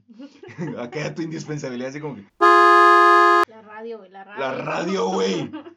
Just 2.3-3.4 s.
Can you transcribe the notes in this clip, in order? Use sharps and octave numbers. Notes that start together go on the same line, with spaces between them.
F4 G#4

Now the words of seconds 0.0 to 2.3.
Acá tu indispensabilidad así como que...